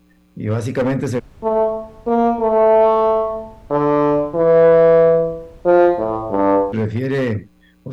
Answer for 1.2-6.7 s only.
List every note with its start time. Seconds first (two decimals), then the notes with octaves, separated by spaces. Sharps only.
1.43 A3
2.07 A#3
2.40 A3
3.71 D3
4.35 E3
5.65 F3
5.98 A2
6.31 G2